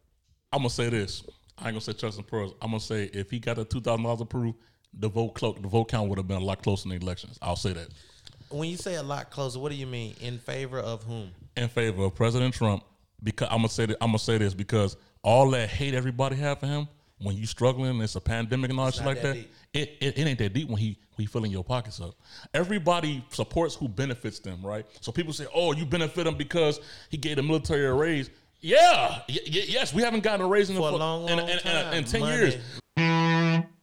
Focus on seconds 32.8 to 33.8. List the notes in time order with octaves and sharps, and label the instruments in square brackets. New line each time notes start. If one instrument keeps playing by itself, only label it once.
[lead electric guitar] E3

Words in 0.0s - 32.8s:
I'm gonna say this. I ain't gonna say trust and pearls. I'm gonna say if he got the two thousand dollars approved, the vote clo- the vote count would have been a lot closer in the elections. I'll say that When you say a lot closer, what do you mean? In favor of whom? in favor of President Trump. Because I'm gonna say that I'm gonna say this because all that hate everybody have for him when you struggling, it's a pandemic and all that shit like that that. It, it it ain't that deep when he when he filling your pockets up. Everybody supports who benefits them, right? So people say, "Oh, you benefit him because he gave the military a raise." Yeah, y- y- yes, we haven't gotten a raise in, For a the, long, in, long in- in- time. in ten Money years.